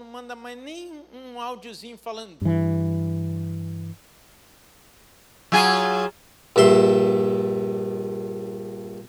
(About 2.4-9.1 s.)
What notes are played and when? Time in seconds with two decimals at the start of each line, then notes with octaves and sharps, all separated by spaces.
2.41 G2 E3
5.52 F#3 F4 G#4
6.56 A#1 G2 E5 C6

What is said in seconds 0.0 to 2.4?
manda mais nem um áudiozinho falando: